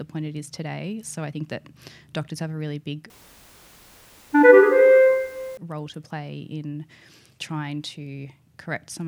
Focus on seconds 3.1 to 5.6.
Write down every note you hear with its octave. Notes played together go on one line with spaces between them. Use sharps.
D4
B4
G4
G#4
C5